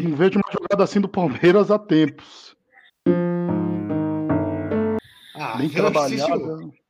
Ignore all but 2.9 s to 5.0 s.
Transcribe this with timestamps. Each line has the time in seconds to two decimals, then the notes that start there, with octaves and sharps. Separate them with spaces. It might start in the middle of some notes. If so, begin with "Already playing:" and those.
3.06 F3
3.48 G#2
3.90 D#3
4.29 G1
4.71 A3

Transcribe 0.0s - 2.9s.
não vejo uma jogada assim do Palmeiras há tempos.